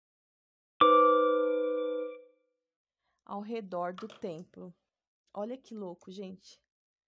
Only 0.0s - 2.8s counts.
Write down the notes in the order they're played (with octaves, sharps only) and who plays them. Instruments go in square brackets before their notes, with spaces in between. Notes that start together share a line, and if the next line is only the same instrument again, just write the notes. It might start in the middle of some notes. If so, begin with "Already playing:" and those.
[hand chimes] D#4 B4 C5 [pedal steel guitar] D6